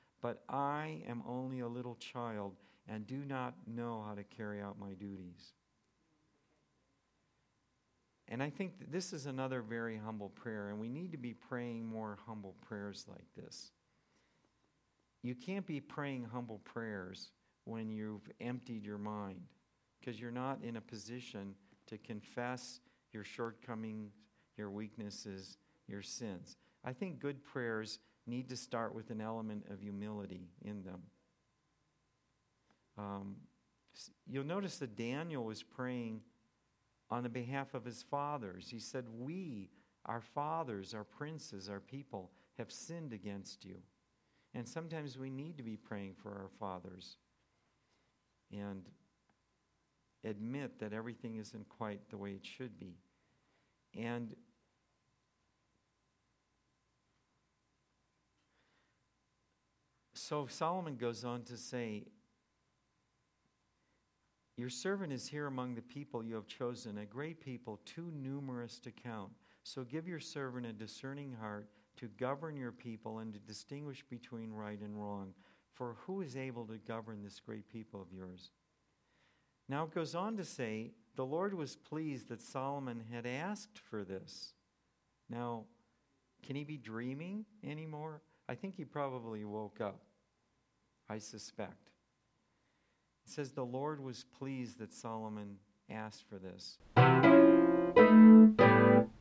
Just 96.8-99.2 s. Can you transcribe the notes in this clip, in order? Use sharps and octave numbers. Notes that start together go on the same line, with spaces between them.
C3 E3 F#4
F3 C#4 E4
A3 D#4 B4
A2 G3 B3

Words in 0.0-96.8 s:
But I am only a little child and do not know how to carry out my duties. And I think this is another very humble prayer, and we need to be praying more humble prayers like this. You can't be praying humble prayers when you've emptied your mind because you're not in a position to confess your shortcomings, your weaknesses, your sins. I think good prayers need to start with an element of humility in them. Um, you'll notice that Daniel was praying on the behalf of his fathers. He said, We, our fathers, our princes, our people, have sinned against you. And sometimes we need to be praying for our fathers and admit that everything isn't quite the way it should be. And so Solomon goes on to say, Your servant is here among the people you have chosen, a great people, too numerous to count. So give your servant a discerning heart to govern your people and to distinguish between right and wrong. For who is able to govern this great people of yours? Now it goes on to say, the Lord was pleased that Solomon had asked for this. Now, can he be dreaming anymore? I think he probably woke up. I suspect. It says the Lord was pleased that Solomon asked for this.